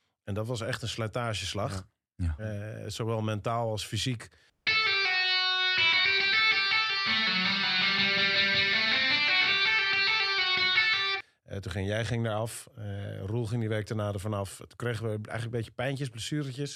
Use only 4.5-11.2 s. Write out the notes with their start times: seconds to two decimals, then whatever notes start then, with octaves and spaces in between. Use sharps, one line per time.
4.68 A4
4.87 G4
5.05 F#4
5.78 E4
5.92 F#4
6.06 G4
6.20 G4
6.33 A4
6.52 G4
6.71 A4
6.89 G4
7.07 A3
7.26 F#3
7.45 G3
7.63 F#3
7.81 G3
7.99 G3
8.18 G3
8.36 G3
8.55 G3
8.73 A3
8.91 C4
9.10 D4
9.28 F#4
9.41 A4
9.46 G4
9.65 A4
9.78 G4
9.93 G4
10.07 A4
10.20 G4
10.38 F#4
10.58 F#4
10.75 A4
10.93 G4